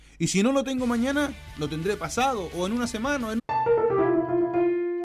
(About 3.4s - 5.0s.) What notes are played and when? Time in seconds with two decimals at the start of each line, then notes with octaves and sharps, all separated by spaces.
3.49 A5
3.66 A#4
3.78 A4
3.90 G4
3.98 E4
4.04 F4
4.15 E4
4.28 F4
4.40 E4
4.54 F4